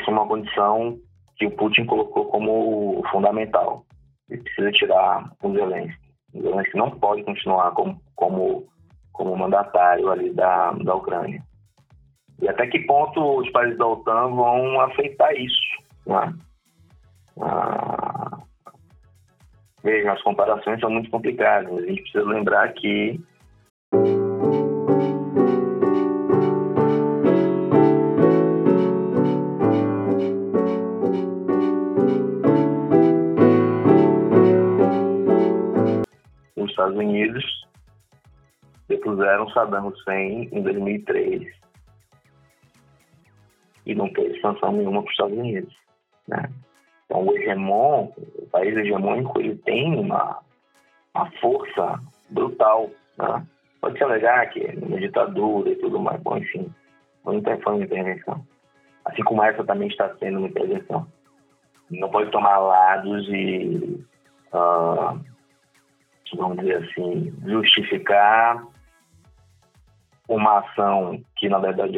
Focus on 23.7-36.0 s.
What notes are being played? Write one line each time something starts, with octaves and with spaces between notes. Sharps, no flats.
A2 G3 C#4 G4
D3 A3 C#4 G4
D3 G3 C#4 G4
C#3 G3 B3 F#4
G3 D4 F#4
D3 G3 D4 F#4
D3 A3 D4 G4
C#3 F#3 C#4 E4
D3 A3 E4 G4
E3 A3 C#4 F#4
C#3 F#3 A3
D3 F#3 B3
A2 G3 B3 D4 G4
G3 C#4 G4
F#3 A3 C#4 F#4
F#3 C#4 G4
G3 D4 F#4
C#3 G3 B3
D3 A3 C#4 E4
E3 B3 E4 G4
A2 E3 B3 F#4
D3 F#3 A3 E4 G4
A2 F#3 B3 F#4
G3 C#4 G4
F#3 A3 E4 G4
A2 G3 B3 E4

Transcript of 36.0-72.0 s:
os Estados Unidos depuseram Saddam Hussein em 2003 e não teve sanção nenhuma para os Estados Unidos. Né? Então, o hegemon, o país hegemônico, ele tem uma, uma força brutal. Né? Pode se alegar que é uma ditadura e tudo mais, bom, enfim, foi uma intervenção. Assim como essa também está sendo uma intervenção não pode tomar lados e, uh, vamos dizer assim, justificar uma ação que, na verdade,